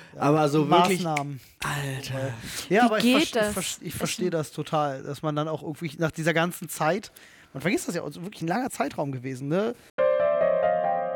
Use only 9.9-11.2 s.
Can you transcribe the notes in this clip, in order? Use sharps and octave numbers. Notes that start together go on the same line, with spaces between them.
C5 D5
D5 E5
C#5 D#5
D#5 F5
F5 G5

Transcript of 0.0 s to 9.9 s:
Aber so wirklich. Maßnahmen. Alter. Ja, Wie aber ich, geht ver- ich, das? ver- ich verstehe das total, dass man dann auch irgendwie nach dieser ganzen Zeit, man vergisst das ja, also wirklich ein langer Zeitraum gewesen, ne?